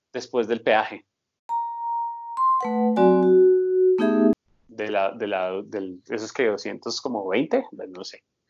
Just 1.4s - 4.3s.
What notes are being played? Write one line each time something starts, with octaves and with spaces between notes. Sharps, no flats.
A#5
C6
A3 B4 F#5
F#3 C4 F#4 D5 G#5
F#4
A3 B3 D#4 G4 G#4 E5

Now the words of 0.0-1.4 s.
después del peaje.